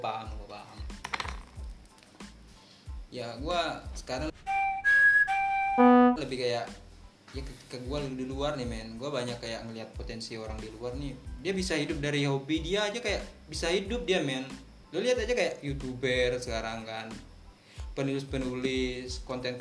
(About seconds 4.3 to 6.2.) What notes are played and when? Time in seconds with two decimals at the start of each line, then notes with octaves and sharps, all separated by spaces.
4.47 G5
4.84 G#6
5.28 G5
5.78 B3